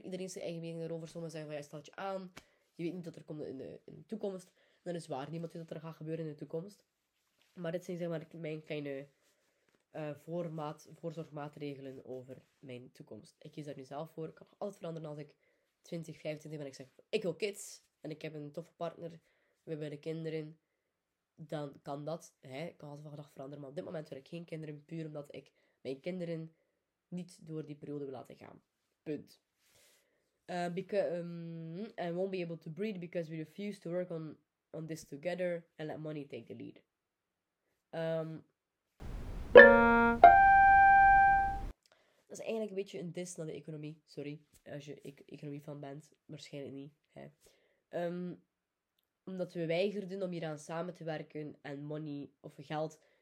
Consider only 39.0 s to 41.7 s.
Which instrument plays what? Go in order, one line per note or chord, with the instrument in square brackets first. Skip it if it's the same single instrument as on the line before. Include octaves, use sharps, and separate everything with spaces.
[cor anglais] A#3 [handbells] B4 C#5 A6
[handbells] F5 [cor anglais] G5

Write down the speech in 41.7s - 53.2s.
dat is eigenlijk een beetje een dis naar de economie. Sorry, als je e economie van bent. Waarschijnlijk niet. Hè. Um, omdat we weigerden om hieraan samen te werken en money, of geld,